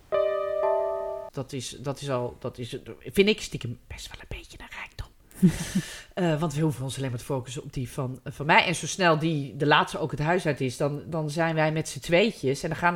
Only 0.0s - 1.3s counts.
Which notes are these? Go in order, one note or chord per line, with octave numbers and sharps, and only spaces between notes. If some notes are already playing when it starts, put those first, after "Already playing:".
G4 D5 D#5
G4 E5 A5